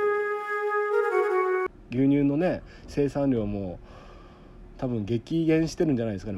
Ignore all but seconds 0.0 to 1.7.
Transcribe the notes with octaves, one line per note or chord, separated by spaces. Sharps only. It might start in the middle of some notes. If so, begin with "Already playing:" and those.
Already playing: G#4
A#4
G#4
F#4
G#4
F#4